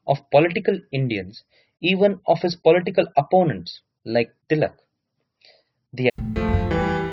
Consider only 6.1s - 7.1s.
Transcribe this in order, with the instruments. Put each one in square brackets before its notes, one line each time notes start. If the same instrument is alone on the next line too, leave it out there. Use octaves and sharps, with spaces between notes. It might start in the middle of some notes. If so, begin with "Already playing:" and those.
[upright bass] A2
[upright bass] G2 [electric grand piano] F3 A3
[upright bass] G2
F2
[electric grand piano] E3 G3